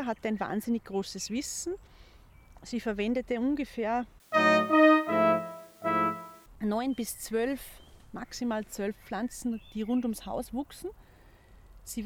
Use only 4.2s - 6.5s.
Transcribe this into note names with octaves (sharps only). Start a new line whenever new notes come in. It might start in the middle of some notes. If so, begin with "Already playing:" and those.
A2 F#3 A3 D#4 D#5
D#4 D#5
G#2 F3 A3 E4 E5
G#2 F3 A3 E4 E5